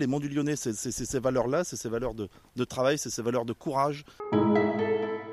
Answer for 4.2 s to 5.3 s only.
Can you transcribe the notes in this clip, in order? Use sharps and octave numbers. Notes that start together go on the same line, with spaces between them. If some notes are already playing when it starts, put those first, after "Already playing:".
Already playing: G#4
G#2 G#3 E4
E5
A4
E4